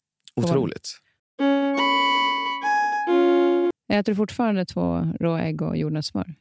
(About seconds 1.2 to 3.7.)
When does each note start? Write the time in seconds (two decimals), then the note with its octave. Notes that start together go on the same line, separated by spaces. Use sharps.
1.39 C#4
1.75 B5 C#6
2.63 G#5
3.07 C#4 F4